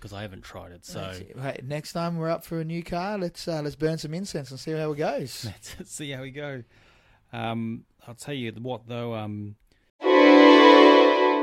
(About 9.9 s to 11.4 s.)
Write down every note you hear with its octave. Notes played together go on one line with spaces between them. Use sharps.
D4 E4 F#4 A4 B4 C5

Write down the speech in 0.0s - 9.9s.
because I haven't tried it. So it. Hey, next time we're up for a new car, let's uh, let's burn some incense and see how it goes. let's see how we go. Um, I'll tell you what though. Um,